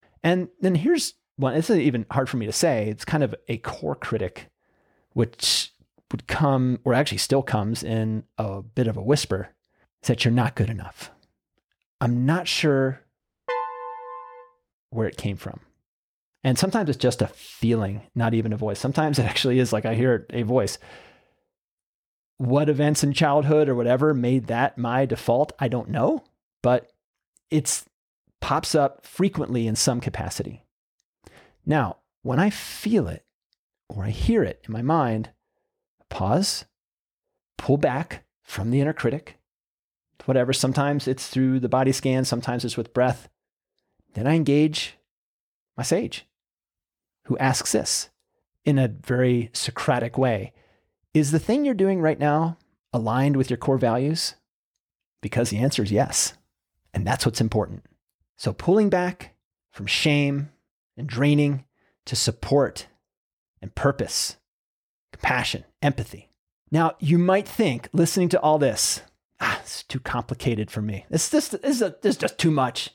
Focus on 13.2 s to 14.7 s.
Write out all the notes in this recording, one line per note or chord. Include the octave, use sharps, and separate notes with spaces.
B4 A5 C6